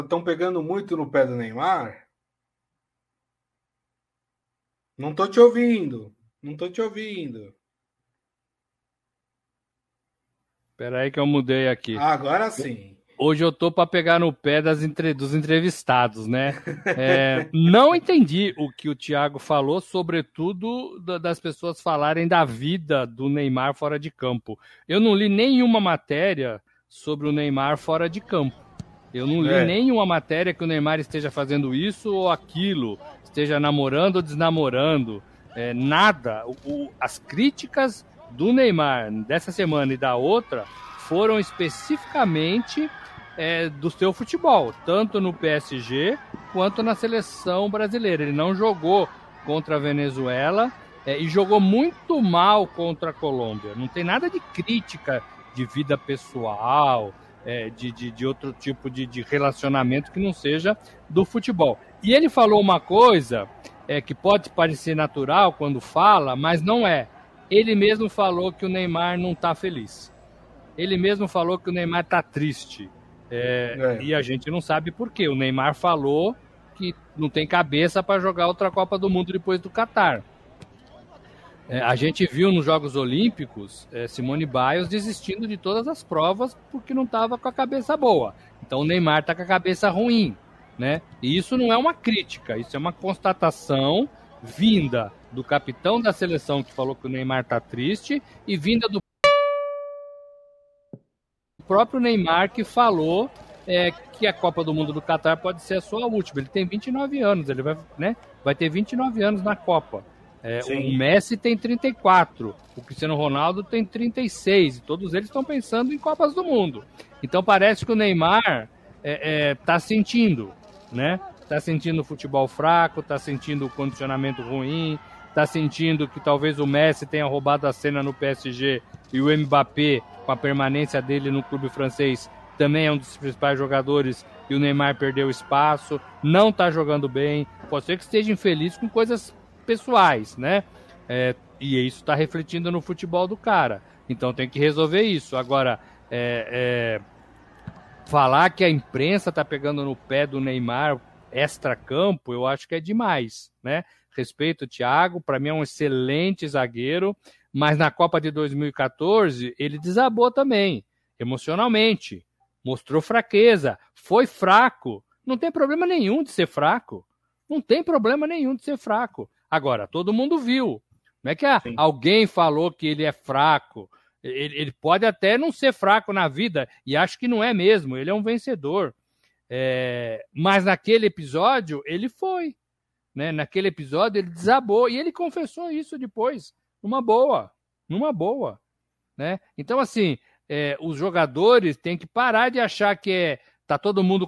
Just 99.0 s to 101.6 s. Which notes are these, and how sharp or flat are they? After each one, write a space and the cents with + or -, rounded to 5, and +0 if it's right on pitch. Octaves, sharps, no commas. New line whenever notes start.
D5 -35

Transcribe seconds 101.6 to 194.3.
próprio Neymar que falou é, que a Copa do Mundo do Catar pode ser a sua última. Ele tem 29 anos, ele vai, né, vai ter 29 anos na Copa. É, o Messi tem 34, o Cristiano Ronaldo tem 36, e todos eles estão pensando em Copas do Mundo. Então parece que o Neymar está é, é, tá sentindo, né? Está sentindo o futebol fraco, está sentindo o condicionamento ruim, está sentindo que talvez o Messi tenha roubado a cena no PSG e o Mbappé, com a permanência dele no clube francês, também é um dos principais jogadores e o Neymar perdeu espaço, não está jogando bem, pode ser que esteja infeliz com coisas pessoais, né? É, e isso está refletindo no futebol do cara. Então tem que resolver isso. Agora, é, é, falar que a imprensa está pegando no pé do Neymar extra-campo, eu acho que é demais, né? Respeito o Thiago, para mim é um excelente zagueiro, mas na Copa de 2014 ele desabou também, emocionalmente mostrou fraqueza, foi fraco. Não tem problema nenhum de ser fraco. Não tem problema nenhum de ser fraco. Agora, todo mundo viu. Não é que ah, alguém falou que ele é fraco. Ele, ele, pode até não ser fraco na vida, e acho que não é mesmo. Ele é um vencedor. É, mas naquele episódio, ele foi. Né? Naquele episódio, ele desabou. E ele confessou isso depois, numa boa. Numa boa. Né? Então, assim, é, os jogadores têm que parar de achar que é, tá todo mundo